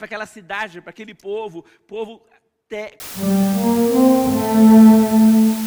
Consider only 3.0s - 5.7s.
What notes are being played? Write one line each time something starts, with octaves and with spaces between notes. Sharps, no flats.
G3
A#3
C4
A3